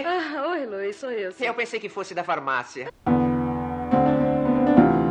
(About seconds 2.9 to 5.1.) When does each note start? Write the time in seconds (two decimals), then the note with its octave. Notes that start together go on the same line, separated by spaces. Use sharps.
3.07 E2 D3 B3
3.91 D2 D3 C4
4.06 D4
4.20 C4
4.45 B3
4.55 C4
4.67 D4
4.77 D2 C3 E3 F4